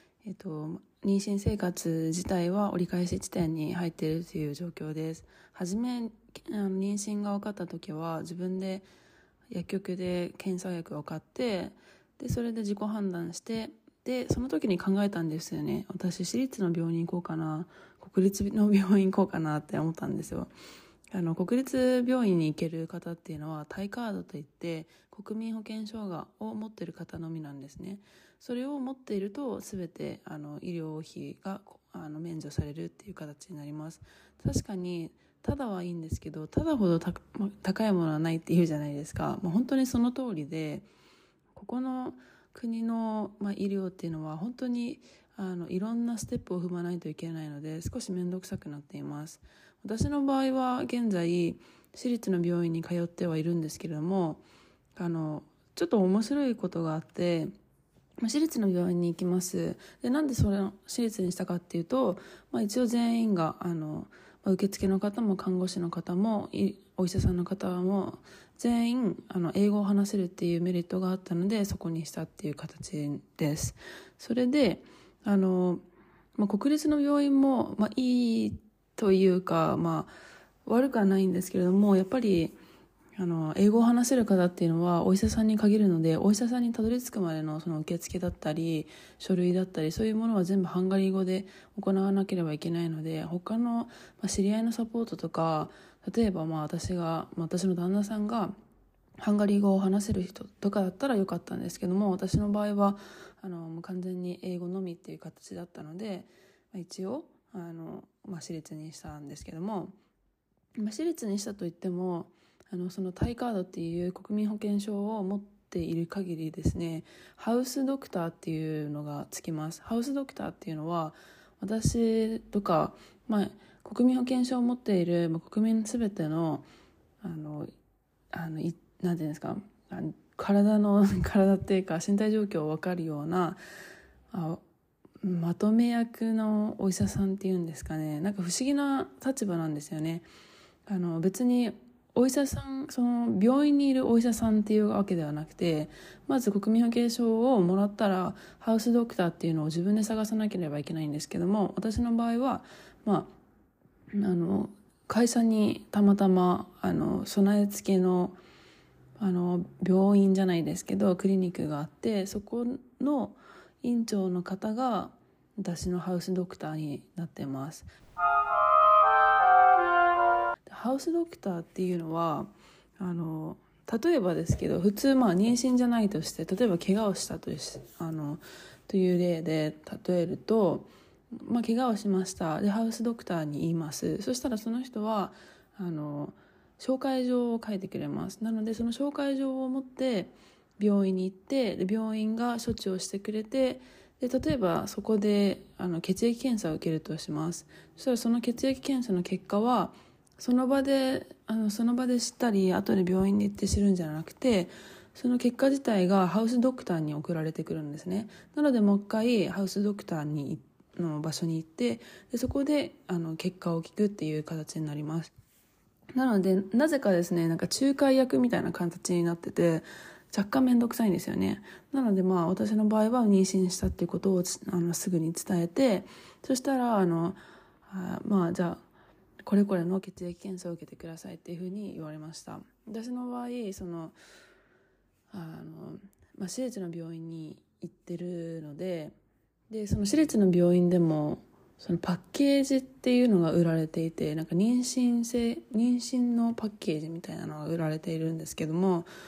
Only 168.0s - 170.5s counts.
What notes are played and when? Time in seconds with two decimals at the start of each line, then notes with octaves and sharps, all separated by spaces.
168.19 G#4 F5 A5 D#6
168.49 D#5 E5 C6 D6 D#6
169.03 A4 G5
169.39 G4 C5 F5 F#5
169.77 F4
170.16 A#4 B4 D5 F5